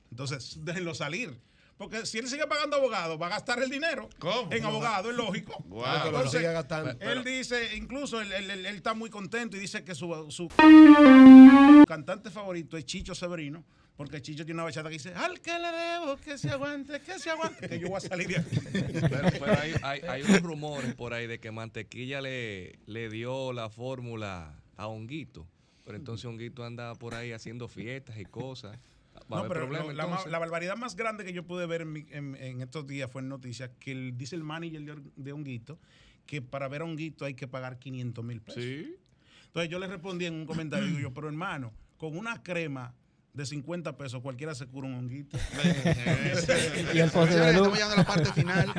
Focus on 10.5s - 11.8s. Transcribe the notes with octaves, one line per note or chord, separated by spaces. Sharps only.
D#4
D4
C4
C4
C#4
D4